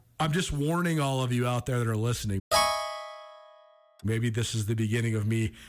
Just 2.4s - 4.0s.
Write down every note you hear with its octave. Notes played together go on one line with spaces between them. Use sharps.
D#5 E5 G#5 B5 C#6